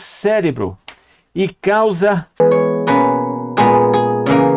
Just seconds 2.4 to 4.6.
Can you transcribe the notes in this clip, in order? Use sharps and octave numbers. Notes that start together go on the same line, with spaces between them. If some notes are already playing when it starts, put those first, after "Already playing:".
Already playing: E3 G#3 B3 B4
C#5
B2 A#3 C#4 B4
A#2 G#3 B3 G#4
G#4
C#3 E3 A#3 C#4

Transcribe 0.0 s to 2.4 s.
cérebro e causa